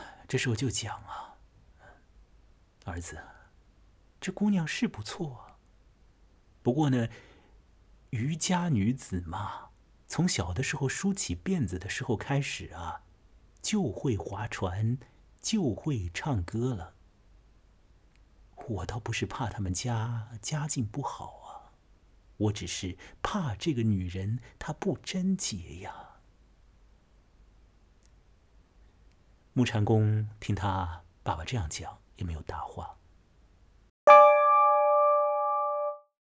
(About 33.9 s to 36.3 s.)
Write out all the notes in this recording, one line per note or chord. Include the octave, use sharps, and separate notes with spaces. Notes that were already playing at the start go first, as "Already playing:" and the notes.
D5 G#5 D6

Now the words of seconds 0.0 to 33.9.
这时候就讲啊，儿子，这姑娘是不错，不过呢，渔家女子嘛，从小的时候梳起辫子的时候开始啊，就会划船，就会唱歌了。我倒不是怕他们家家境不好啊，我只是怕这个女人她不贞洁呀。木禅公听他爸爸这样讲，也没有答话。